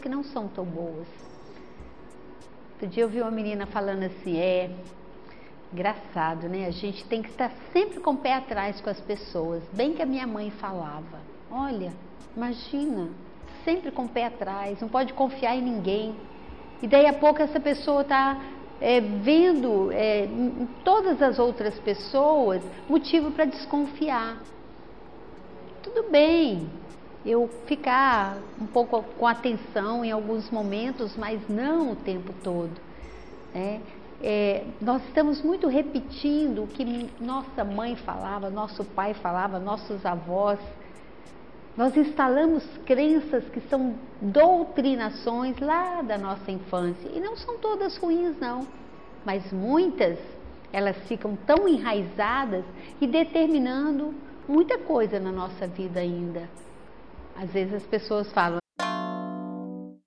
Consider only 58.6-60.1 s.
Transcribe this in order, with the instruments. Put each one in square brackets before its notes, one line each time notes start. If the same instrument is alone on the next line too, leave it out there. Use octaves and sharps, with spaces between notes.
[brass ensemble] F#3 B3 D4 [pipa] A3 F4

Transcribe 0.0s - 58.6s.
que não são tão boas. Outro dia eu vi uma menina falando assim, é engraçado, né? A gente tem que estar sempre com o pé atrás com as pessoas, bem que a minha mãe falava. Olha, imagina, sempre com o pé atrás, não pode confiar em ninguém. E daí a pouco essa pessoa está é, vendo é, em todas as outras pessoas motivo para desconfiar tudo bem eu ficar um pouco com atenção em alguns momentos, mas não o tempo todo. Né? É, nós estamos muito repetindo o que nossa mãe falava, nosso pai falava, nossos avós. Nós instalamos crenças que são doutrinações lá da nossa infância e não são todas ruins, não, mas muitas elas ficam tão enraizadas e determinando muita coisa na nossa vida ainda. Às vezes as pessoas falam,